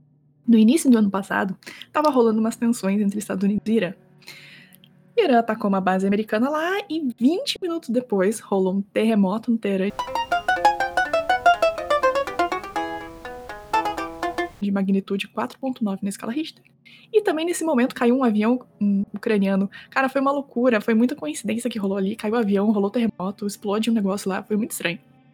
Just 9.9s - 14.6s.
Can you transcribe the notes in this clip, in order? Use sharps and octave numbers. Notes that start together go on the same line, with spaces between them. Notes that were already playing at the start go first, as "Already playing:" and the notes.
Already playing: C3
B5
C4
A#5
G#3 F5
F#5
F3
G#5
F3 G5
F#5
D4
E5
B3 F#5
F5
G#3
E5
F3 D#5
D5
D4 C5
C#5
B3 G4
F4
G#3 F#4
G4
E3 G#4
E3
B3
G#3
E3 A4
G#4
E3 G4
B3 F4
F4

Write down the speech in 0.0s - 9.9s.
No início do ano passado, estava rolando umas tensões entre Estados Unidos e Irã. Irã atacou uma base americana lá e 20 minutos depois rolou um terremoto no Teherã